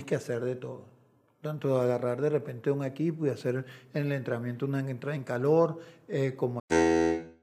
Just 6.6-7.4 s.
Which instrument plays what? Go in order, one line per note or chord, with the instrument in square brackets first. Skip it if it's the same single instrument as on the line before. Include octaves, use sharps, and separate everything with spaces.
[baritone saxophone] E2